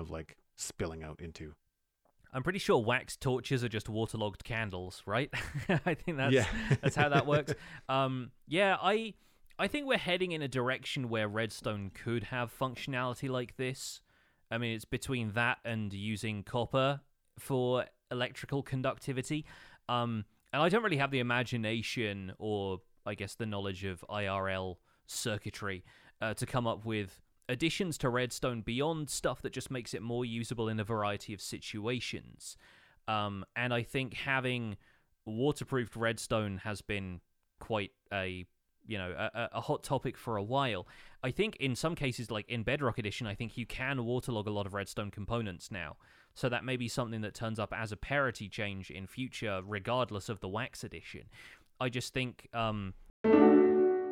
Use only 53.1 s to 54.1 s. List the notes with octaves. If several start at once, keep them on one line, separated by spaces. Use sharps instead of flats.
A3
D4
F#4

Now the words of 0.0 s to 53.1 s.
of like spilling out into. I'm pretty sure wax torches are just waterlogged candles, right? I think that's yeah. that's how that works. Um, yeah, I I think we're heading in a direction where redstone could have functionality like this. I mean, it's between that and using copper for electrical conductivity. Um, and I don't really have the imagination or, I guess, the knowledge of IRL circuitry uh, to come up with additions to Redstone beyond stuff that just makes it more usable in a variety of situations. Um, and I think having waterproofed Redstone has been quite a you know a, a, hot topic for a while. I think in some cases, like in Bedrock Edition, I think you can waterlog a lot of redstone components now. So that may be something that turns up as a parity change in future, regardless of the Wax Edition. I just think, um,